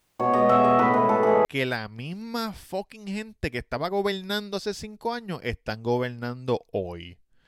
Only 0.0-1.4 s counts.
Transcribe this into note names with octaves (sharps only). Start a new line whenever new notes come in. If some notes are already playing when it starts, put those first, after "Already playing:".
B2 C#5
G#3 D#5
B2 E5
G#3 D#5
A2 B4
E3 G#3 B4
A2 A4
E3 G#3 G#4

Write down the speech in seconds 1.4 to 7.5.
que la misma fucking gente que estaba gobernando hace cinco años están gobernando hoy